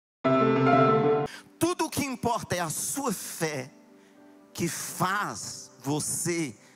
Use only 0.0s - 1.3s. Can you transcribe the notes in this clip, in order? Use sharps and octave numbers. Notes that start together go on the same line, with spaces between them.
C3 E5
A3
C3
F5
D3 E5
A3
D3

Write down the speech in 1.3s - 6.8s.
tudo o que importa é a sua fé que faz você